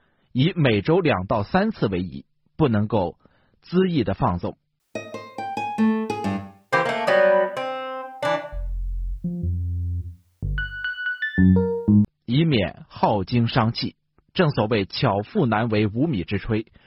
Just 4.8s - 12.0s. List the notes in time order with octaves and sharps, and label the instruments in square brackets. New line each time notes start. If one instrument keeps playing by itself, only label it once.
[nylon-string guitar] D#5
C5
G5
G#5
A3
G#4
G2
[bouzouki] E3 A#3 G4 C5
A3 A#3
F#3 G3 B3
C4
E3 D4
[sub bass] F1
F3
F2
[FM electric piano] G1
F#6
F#6
F#6
A6
F#2
A#4
G#2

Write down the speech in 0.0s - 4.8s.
以每周两到三次为宜，不能够恣意的放纵，